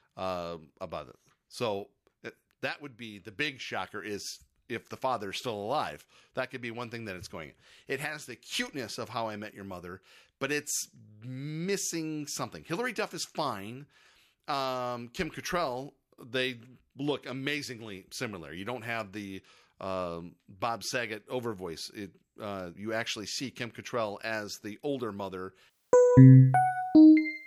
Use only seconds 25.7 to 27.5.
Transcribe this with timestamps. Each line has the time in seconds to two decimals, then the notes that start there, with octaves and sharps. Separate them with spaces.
25.93 B4
26.17 C3
26.54 F#5
26.95 D#4
27.17 C7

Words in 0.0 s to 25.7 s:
uh, about it. So that would be the big shocker is if the father is still alive. That could be one thing that it's going. It has the cuteness of How I Met Your Mother, but it's missing something. Hilary Duff is fine. Um, Kim Cattrall, they look amazingly similar. You don't have the um, Bob Saget over voice. It, uh, you actually see Kim Cattrall as the older mother